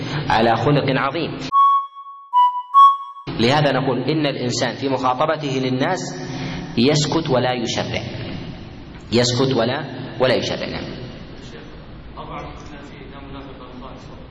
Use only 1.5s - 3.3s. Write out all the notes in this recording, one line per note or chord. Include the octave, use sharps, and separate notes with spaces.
C#6
B5
C#6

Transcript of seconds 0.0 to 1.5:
على خلق عظيم.